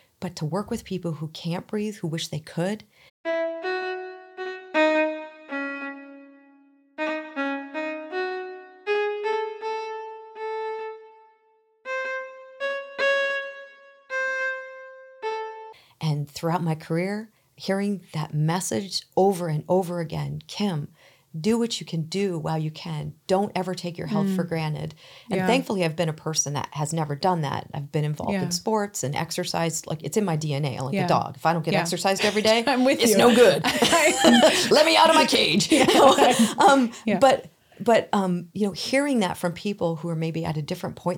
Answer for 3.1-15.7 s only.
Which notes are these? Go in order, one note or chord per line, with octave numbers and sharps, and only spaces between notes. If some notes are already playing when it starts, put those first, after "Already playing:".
E4
F#4
F#4
D#4
C#4
D#4
C#4
D#4
F#4
G#4
A4
A4
A4
C5
C#5
C#5
C5
A4